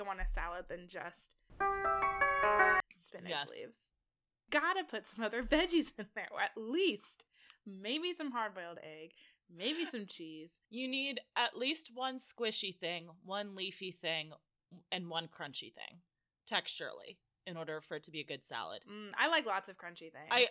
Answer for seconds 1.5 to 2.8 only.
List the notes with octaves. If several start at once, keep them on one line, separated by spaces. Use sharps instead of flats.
G4
E5
C#6
C#5
G#3
F#4